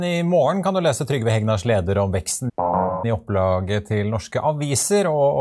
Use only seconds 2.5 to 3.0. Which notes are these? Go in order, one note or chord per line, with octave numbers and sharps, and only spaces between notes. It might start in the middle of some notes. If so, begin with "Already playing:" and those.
F2
F#2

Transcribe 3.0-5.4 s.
i opplaget til norske aviser, og